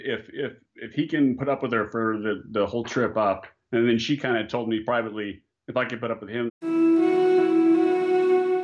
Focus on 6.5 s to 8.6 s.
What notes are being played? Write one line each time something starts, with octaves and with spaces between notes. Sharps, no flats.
E4
F#4
E4
F#4